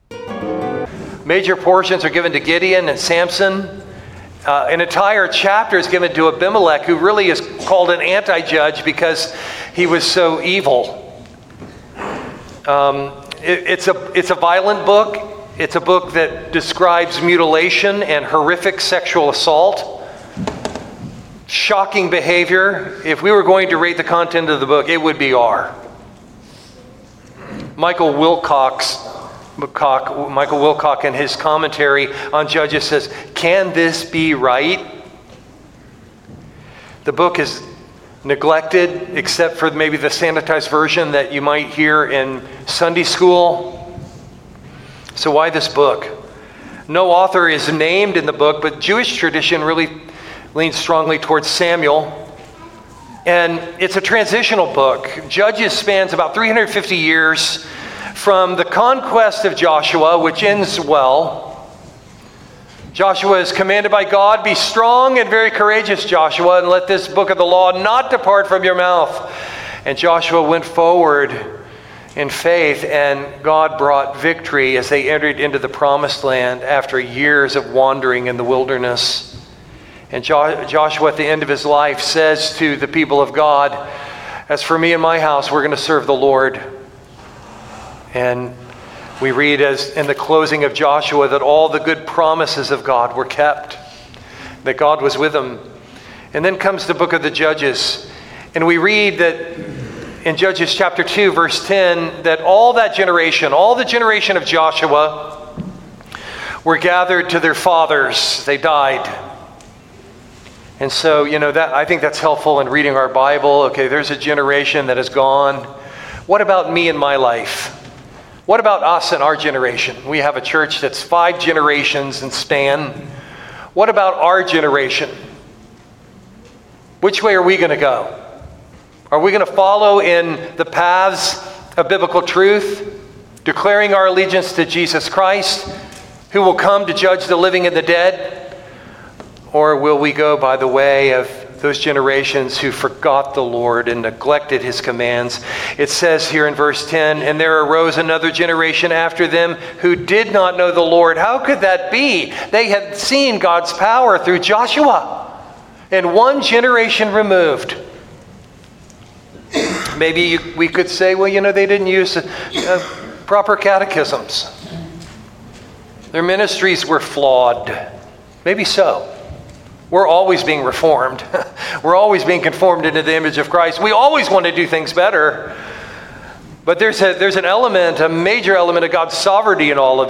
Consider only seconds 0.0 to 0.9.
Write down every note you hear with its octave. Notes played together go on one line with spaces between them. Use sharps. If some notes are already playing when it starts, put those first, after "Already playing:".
A#4 B4
G3 A#3 C#5
F3 D#4 A4 F#5
C3 B3 G4